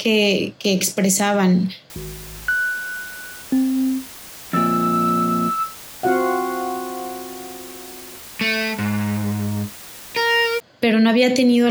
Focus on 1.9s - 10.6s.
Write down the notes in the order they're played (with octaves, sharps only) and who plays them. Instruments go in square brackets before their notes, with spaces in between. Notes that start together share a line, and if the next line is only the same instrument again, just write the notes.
[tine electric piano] G#1
F#6
C4
[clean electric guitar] F2 A#2 [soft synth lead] E6
[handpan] C4 F4 F#4 F5 F#5
[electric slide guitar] A3
G#2
A#4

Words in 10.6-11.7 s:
pero no había tenido